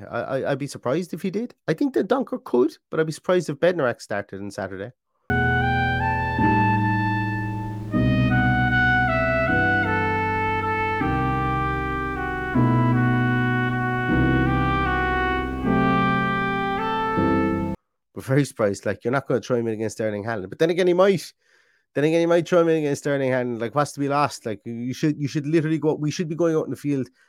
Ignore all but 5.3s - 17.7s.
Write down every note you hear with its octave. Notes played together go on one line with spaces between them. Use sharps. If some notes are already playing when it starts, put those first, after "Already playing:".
Already playing: E2 B2 A3 F#5
G5
A5
A2 G3 D#4 A5
A5
C2 B2 G3 D#4 D#5
F#5
F#5
E5
G2 E3 B3 F#5
A4
A4
C2 C3 D#3 G4
F#4
B2 A3 D#4 E4
F#4
F#4
C2 C3 E3 B3 D#4
G4
F#4
C3 F#3 A3 C4 G4
A4
F#2 E3 G3 C4